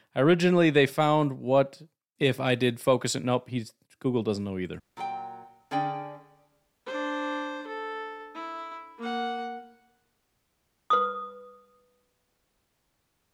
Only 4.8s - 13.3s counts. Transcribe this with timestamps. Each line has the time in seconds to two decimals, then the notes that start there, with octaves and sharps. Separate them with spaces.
4.97 A#2 F#3 A4 G5
5.71 D3 C#4 G#4 D5 G5
6.86 D4 C5
7.67 A4
8.35 E4
8.98 A#3 F#5
10.90 B4 D#6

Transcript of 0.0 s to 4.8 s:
Originally, they found what if I did focus it. Nope, he's Google doesn't know either.